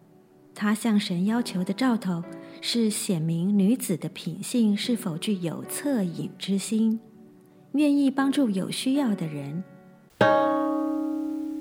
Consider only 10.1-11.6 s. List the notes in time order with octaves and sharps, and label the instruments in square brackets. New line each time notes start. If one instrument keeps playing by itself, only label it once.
[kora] C#4 D#4